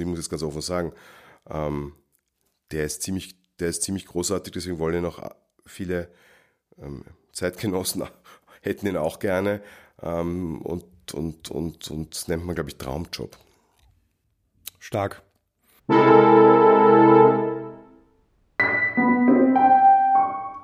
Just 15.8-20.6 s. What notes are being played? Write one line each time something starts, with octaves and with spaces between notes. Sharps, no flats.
C3 G#3 E4 A4 A#4
B6
B3
C4
G5
C#6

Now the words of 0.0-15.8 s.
ich muss jetzt ganz offen sagen, ähm, der ist ziemlich, der ist ziemlich großartig. Deswegen wollen ihn auch viele ähm, Zeitgenossen hätten ihn auch gerne. Ähm, und und, und, und das nennt man, glaube ich, Traumjob. Stark.